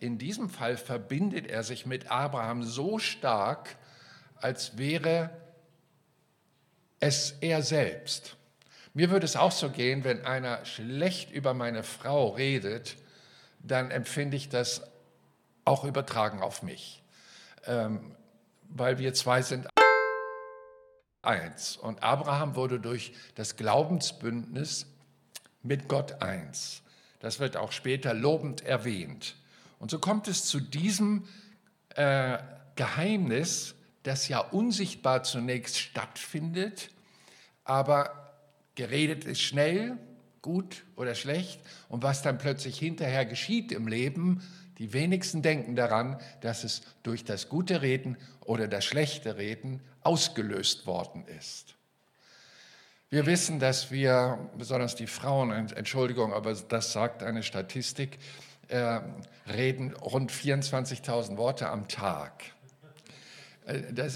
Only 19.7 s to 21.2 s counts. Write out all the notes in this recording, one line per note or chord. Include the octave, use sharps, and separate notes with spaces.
A4 C5